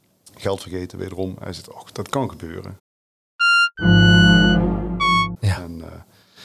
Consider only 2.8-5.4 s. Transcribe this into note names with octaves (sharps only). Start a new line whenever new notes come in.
F6
G#1 G#2 F3 F#6
C#6